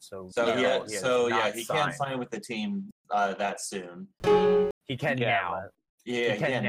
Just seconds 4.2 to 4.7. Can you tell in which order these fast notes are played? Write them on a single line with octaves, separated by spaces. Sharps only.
F#3 G#4 G3